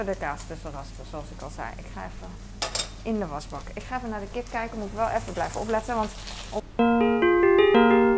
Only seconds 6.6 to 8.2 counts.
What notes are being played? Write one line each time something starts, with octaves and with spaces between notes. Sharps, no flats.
A#3 A#4
G#4
F4
G4
G#4
A#3 A#4
G4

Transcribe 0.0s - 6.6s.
de kaas tussen raspen, zoals ik al zei. Ik ga even in de wasbak. Ik ga even naar de kip kijken, moet ik wel even blijven opletten. Want op een